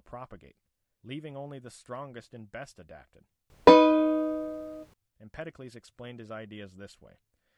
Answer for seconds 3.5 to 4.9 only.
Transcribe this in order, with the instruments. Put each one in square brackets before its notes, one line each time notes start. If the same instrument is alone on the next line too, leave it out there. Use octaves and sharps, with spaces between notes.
[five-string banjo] D#4 B4